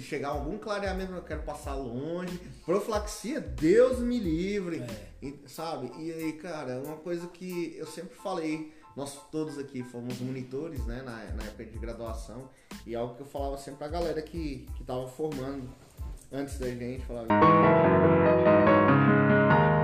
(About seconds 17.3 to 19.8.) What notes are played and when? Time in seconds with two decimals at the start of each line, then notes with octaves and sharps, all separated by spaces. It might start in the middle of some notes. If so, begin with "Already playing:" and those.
Already playing: G#2 G#3 A#5
17.42 E3 C#6
17.63 F#1 E5
17.84 F#2
18.04 E3
18.26 F#3 D#5
18.45 G#2 D#5
18.60 D#5
18.67 G#2 C#5
18.88 C#3
19.08 G#3
19.30 G#3
19.50 D#2 A#5